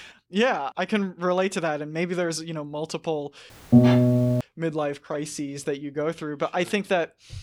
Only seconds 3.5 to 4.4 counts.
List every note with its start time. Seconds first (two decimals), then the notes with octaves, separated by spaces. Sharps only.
3.72 B2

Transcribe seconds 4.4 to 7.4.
midlife crises that you go through. But I think that